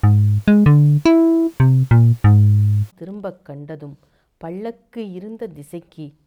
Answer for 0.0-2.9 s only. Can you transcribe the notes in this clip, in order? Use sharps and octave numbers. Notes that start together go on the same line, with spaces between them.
G#2
G#3
D3
E4
C3
A#2
G#2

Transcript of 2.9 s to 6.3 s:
திரும்பக் கண்டதும் பல்லக்கு இருந்த திசைக்கு